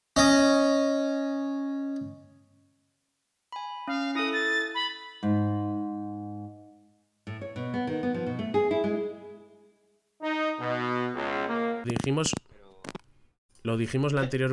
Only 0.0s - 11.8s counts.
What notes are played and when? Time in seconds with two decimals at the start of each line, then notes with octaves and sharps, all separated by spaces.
0.16 C#4 D#5
3.52 G#5 B5
3.88 C#4 F5
4.15 E4 A4 D#6
4.33 A6
4.75 B5
5.23 G#2
7.27 A2
7.41 C#5
7.56 B2
7.74 B3
7.87 D#3
8.03 B3
8.14 F3
8.26 B2
8.39 A3
8.54 G#4
8.71 E4
8.84 G#3
10.21 D#4
10.58 B2
11.14 C#2
11.47 A#3